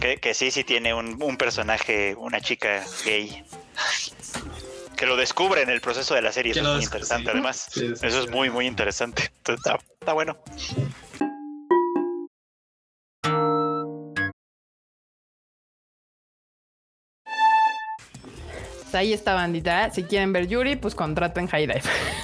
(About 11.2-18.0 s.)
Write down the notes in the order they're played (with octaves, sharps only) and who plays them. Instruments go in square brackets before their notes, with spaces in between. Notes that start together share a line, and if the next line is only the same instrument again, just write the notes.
[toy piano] D4
F4
D4
[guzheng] D#3 A#3 D4 [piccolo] E6
[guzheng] G2 [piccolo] G#6
[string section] A5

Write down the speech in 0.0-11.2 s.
Que, sí, sí tiene un, personaje, una chica gay que lo descubre en el proceso de la serie. Eso es muy interesante, además. Eso es muy, muy interesante. está, está, bueno.